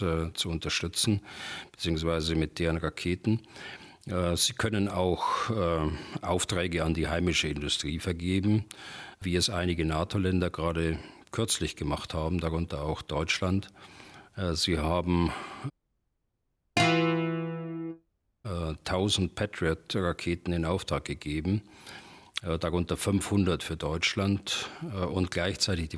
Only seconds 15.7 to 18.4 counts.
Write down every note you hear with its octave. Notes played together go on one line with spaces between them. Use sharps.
E3 F4